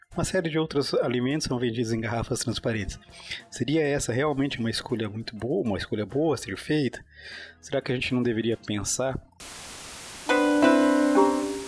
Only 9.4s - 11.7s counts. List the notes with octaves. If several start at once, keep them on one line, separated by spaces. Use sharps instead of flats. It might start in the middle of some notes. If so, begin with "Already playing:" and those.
B3 C4 D4 B4
C4 E4 B4
C#4 G4 A#5